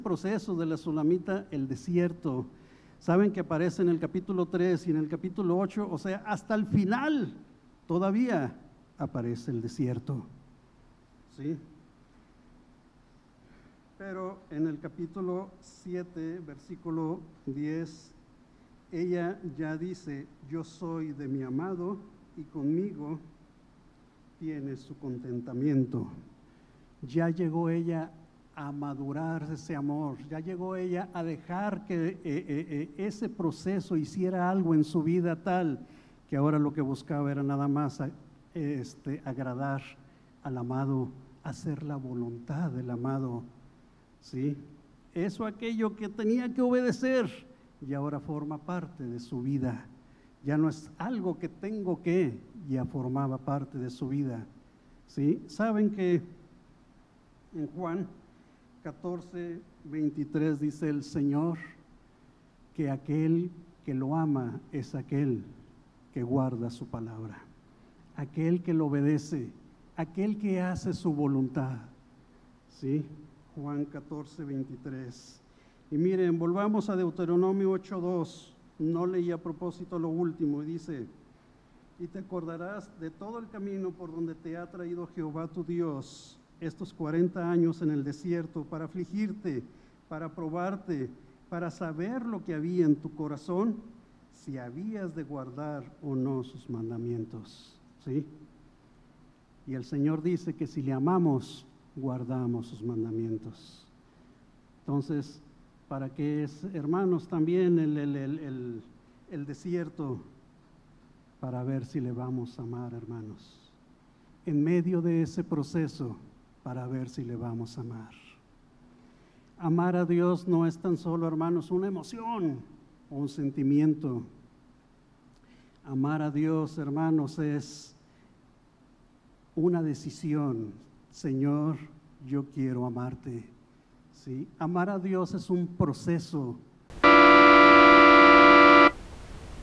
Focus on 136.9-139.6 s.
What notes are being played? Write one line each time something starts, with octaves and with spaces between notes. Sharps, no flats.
D4 E4 F4 B4 D5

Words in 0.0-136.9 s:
proceso de la Sulamita el desierto. Saben que aparece en el capítulo 3 y en el capítulo 8, o sea, hasta el final todavía aparece el desierto. ¿Sí? Pero en el capítulo 7, versículo 10, ella ya dice, yo soy de mi amado y conmigo tiene su contentamiento. Ya llegó ella a madurar ese amor, ya llegó ella a dejar que eh, eh, eh, ese proceso hiciera algo en su vida tal que ahora lo que buscaba era nada más este, agradar al amado, hacer la voluntad del amado ¿sí? Eso aquello que tenía que obedecer y ahora forma parte de su vida. Ya no es algo que tengo que, ya formaba parte de su vida. ¿Sí? Saben que en Juan 14, 23 dice el Señor que aquel que lo ama es aquel que guarda su palabra, aquel que lo obedece, aquel que hace su voluntad. ¿Sí? Juan 14, 23. Y miren, volvamos a Deuteronomio 8.2. No leí a propósito lo último. Y dice, y te acordarás de todo el camino por donde te ha traído Jehová tu Dios estos 40 años en el desierto para afligirte, para probarte, para saber lo que había en tu corazón, si habías de guardar o no sus mandamientos. ¿Sí? Y el Señor dice que si le amamos, guardamos sus mandamientos. Entonces, ¿para qué es, hermanos, también el, el, el, desierto? Para ver si le vamos a amar, hermanos. En medio de ese proceso, para ver si le vamos a amar. Amar a Dios no es tan solo, hermanos, una emoción o un sentimiento. Amar a Dios, hermanos, es una decisión, Señor, yo quiero amarte. ¿Sí? Amar a Dios es un proceso,